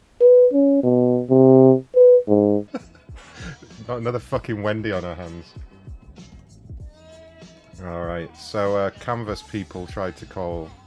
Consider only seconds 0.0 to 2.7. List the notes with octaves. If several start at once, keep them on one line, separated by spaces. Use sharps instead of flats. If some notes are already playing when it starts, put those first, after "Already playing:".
B4
C#4
B2
C3
B4
G#2